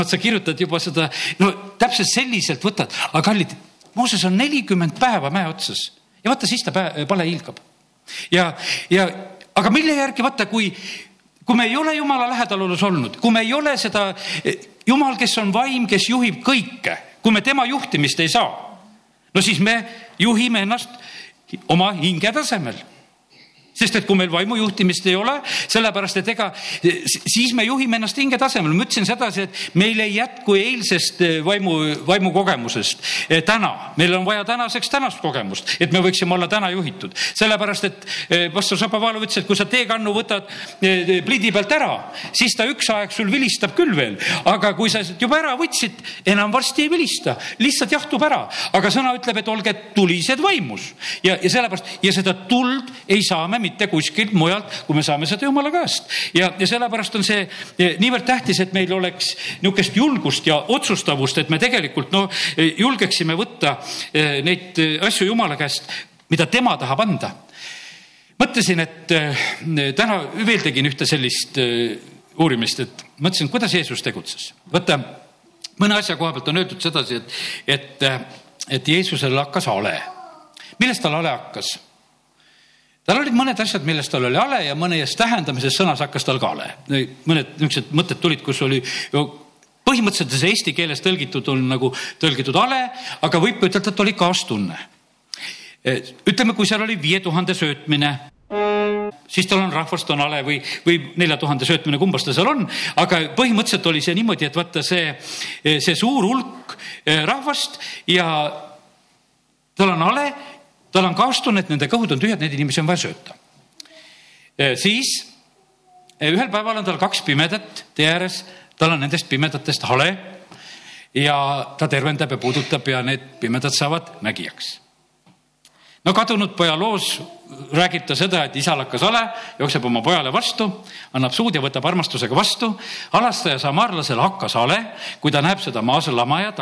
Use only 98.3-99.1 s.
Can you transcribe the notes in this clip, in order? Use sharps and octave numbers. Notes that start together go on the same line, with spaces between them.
G#3